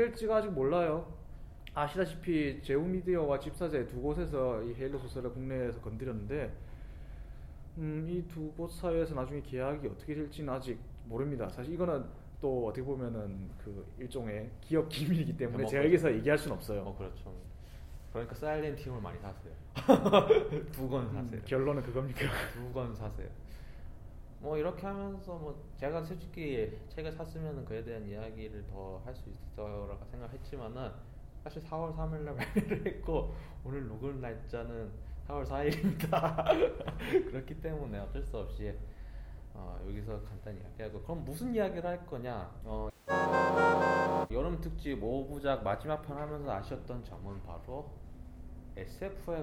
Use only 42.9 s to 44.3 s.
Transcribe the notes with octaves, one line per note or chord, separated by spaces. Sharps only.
F2 D#3 F#3 C#5
C5
A#4
C5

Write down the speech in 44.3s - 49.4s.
여름 특집 5부작 마지막 편 하면서 아쉬웠던 점은 바로 SF에